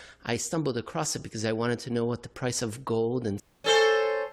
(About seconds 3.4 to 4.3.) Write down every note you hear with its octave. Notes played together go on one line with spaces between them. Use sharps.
C#4 A4 C5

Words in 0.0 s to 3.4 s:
I stumbled across it because I wanted to know what the price of gold and